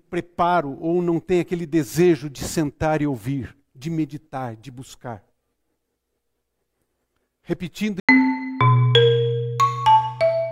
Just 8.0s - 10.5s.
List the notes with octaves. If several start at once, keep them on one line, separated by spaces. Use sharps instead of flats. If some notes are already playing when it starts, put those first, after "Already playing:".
C4
B2
A#4
C#6
A5
E5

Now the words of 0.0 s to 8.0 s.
preparo ou não tem aquele desejo de sentar e ouvir, de meditar, de buscar. Repetindo